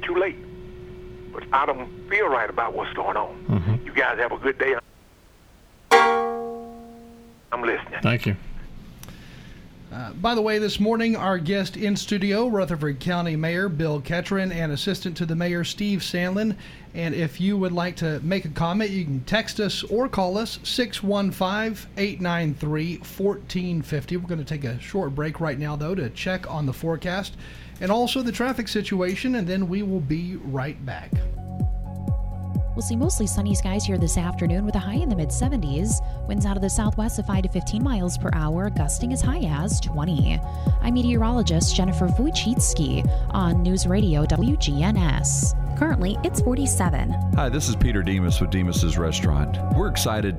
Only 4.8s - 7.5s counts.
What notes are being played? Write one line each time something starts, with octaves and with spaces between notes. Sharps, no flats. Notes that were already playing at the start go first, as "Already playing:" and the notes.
A#3 G4 A#4 C#6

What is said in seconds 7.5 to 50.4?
I'm listening. Thank you. Uh, by the way, this morning our guest in studio, Rutherford County Mayor Bill Ketron and Assistant to the Mayor Steve Sandlin. And if you would like to make a comment, you can text us or call us 615 893 1450. We're going to take a short break right now, though, to check on the forecast and also the traffic situation, and then we will be right back. We'll see mostly sunny skies here this afternoon with a high in the mid 70s. Winds out of the southwest of 5 to 15 miles per hour, gusting as high as 20. I'm meteorologist Jennifer Wojcicki on News Radio WGNS. Currently, it's 47. Hi, this is Peter Demos with Demos's Restaurant. We're excited